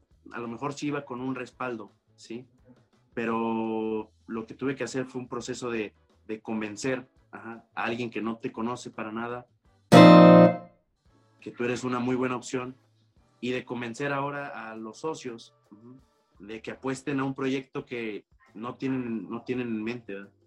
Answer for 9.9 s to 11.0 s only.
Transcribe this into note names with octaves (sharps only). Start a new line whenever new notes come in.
A#2 F3 C4 D#4 C5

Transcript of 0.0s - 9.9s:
A lo mejor sí iba con un respaldo, ¿sí? Pero lo que tuve que hacer fue un proceso de, de convencer a alguien que no te conoce para nada,